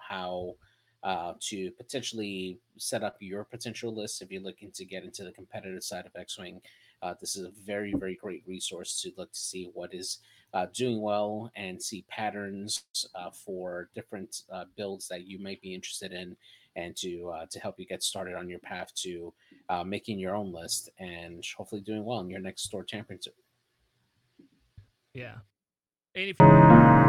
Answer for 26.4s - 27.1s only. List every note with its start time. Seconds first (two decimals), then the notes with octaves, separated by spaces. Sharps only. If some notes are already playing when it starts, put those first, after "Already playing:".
Already playing: G#2 C#3 E3 G#3 D#4
26.70 A#2